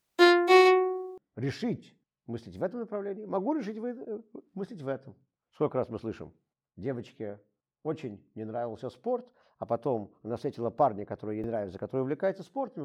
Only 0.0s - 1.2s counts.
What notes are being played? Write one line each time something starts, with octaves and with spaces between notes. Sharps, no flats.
F4
F#4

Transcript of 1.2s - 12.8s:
решить мыслить в этом направлении, могу решить э, мыслить в этом. Сколько раз мы слышим, девочке очень не нравился спорт, а потом она встретила парня, который ей нравится, который увлекается спортом,